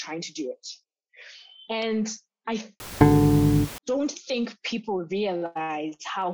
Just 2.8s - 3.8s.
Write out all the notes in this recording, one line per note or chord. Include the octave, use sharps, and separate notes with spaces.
G#1 D3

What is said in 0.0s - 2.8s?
trying to do it. And I